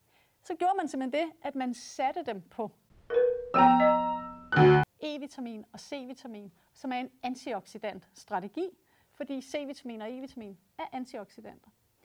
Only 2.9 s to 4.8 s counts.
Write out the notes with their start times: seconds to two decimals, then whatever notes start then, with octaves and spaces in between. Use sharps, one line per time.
3.10 A#4 B4
3.54 F3 B3 G5 A#5 E6
3.80 D#5
4.52 D2 F#6